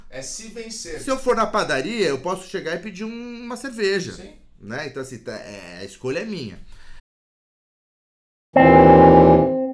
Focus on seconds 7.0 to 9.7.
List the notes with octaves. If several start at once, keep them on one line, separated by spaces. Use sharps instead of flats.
D#2 A#2 E3 C4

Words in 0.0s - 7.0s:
É se vencer. Se eu for na padaria, eu posso chegar e pedir um- uma cerveja. Sim. Né? Então, assim, tá- é, a escolha é minha.